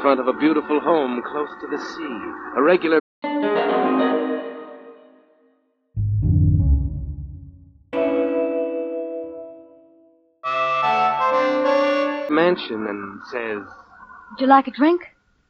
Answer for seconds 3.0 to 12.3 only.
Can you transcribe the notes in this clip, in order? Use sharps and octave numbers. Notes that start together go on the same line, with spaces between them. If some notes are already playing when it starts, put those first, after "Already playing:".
D4
G#3
F#2 A#4 E5 F5
G#3 C4 F#4 D5 D#5
C4 D#4
A#4 D5 D#5
G#1
G#1 F2 D3
C#2 C#3
C#4 D4 E4 B4 E5
E5 D6
E5 F#5 A5
C5
C4 D4
D4 C#5